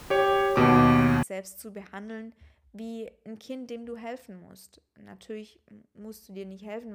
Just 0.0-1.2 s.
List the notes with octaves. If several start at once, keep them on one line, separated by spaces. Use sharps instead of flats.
G4 C#5
D#2 B2 D6